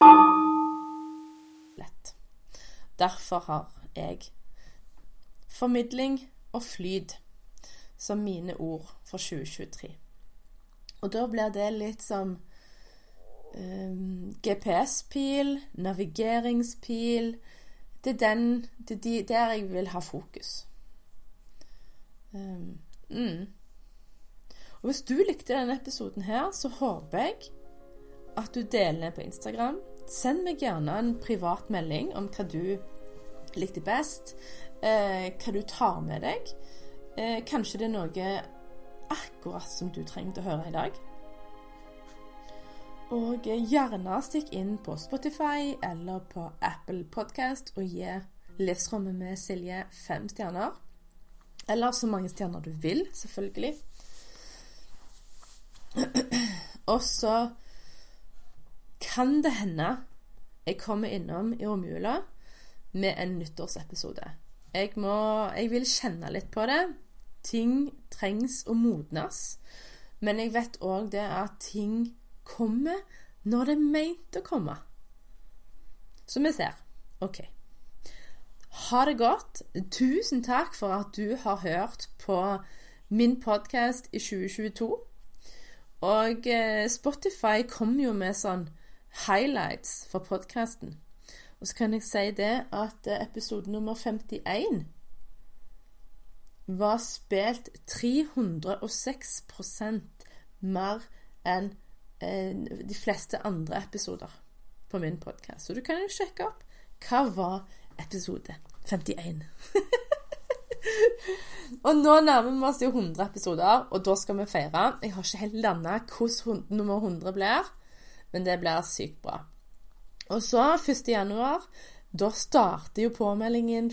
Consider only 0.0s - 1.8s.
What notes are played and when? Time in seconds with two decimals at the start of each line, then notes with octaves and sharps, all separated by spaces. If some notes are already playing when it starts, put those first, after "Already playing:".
0.01 D#4 A5 D6 D#6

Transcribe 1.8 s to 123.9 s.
lett. Derfor har jeg formidling og flyt som mine ord for 2023. Og da blir det litt som um, GPS-pil, navigeringspil Det er den, det er der jeg vil ha fokus. Um, mm. Og hvis du likte denne episoden her, så håper jeg at du deler den på Instagram Send meg gjerne en privat melding om hva du likte best, eh, hva du tar med deg. Eh, kanskje det er noe akkurat som du trengte å høre i dag. Og gjerne stikk inn på Spotify eller på Apple Podcast og gi Livsrommet med Silje fem stjerner. Eller så mange stjerner du vil, selvfølgelig. Og så kan det hende jeg kommer innom i romjula med en nyttårsepisode. Jeg, må, jeg vil kjenne litt på det. Ting trengs å modnes. Men jeg vet òg det at ting kommer når det er meint å komme. Så vi ser. OK. Ha det godt. Tusen takk for at du har hørt på min podkast i 2022. Og eh, Spotify kommer jo med sånn highlights for podkasten. Og så kan jeg si det at eh, episode nummer 51 var spilt 306 mer enn de fleste andre episoder på min podkast. Så du kan jo sjekke opp hva var episode 51. og nå nærmer vi oss jo 100 episoder, og da skal vi feire. Jeg har ikke helt landa hvordan nummer 100 blir. Men det blir sykt bra. Og så, 1. januar, da starter jo påmeldingen